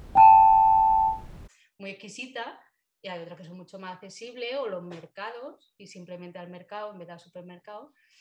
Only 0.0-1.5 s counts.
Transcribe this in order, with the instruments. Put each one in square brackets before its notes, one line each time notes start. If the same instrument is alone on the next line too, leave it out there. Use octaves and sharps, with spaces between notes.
[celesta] G5 A5